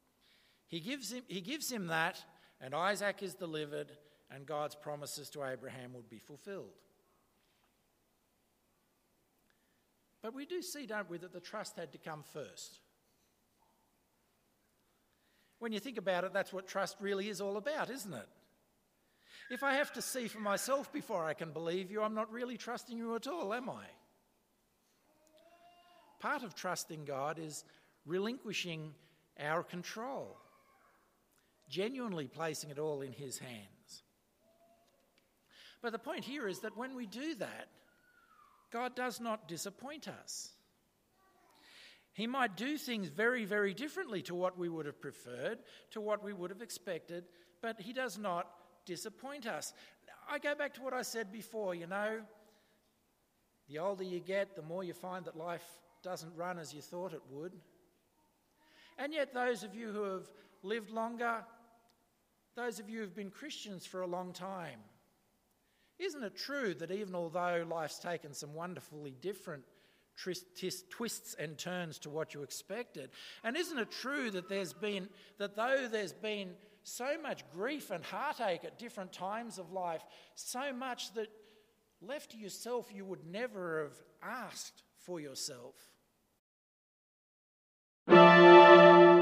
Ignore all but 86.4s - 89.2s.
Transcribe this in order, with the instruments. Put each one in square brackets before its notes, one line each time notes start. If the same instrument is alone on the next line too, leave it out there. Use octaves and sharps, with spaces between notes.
[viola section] F3 F4 D5 E5 A5